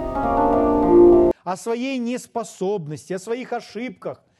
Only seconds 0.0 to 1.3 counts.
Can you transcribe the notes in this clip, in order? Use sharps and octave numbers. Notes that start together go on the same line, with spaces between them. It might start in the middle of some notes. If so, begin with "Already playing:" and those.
Already playing: C3 D#4
C#4
A#3
D4
C3
F3
C3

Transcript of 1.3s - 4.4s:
о своей неспособности, о своих ошибках,